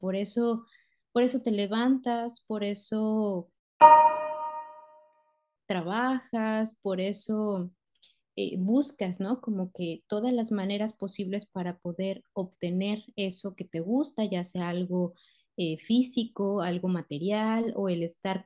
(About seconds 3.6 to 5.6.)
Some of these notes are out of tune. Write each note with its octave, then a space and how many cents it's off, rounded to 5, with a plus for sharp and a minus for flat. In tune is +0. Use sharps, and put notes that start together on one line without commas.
D#5 -25 A#5 +0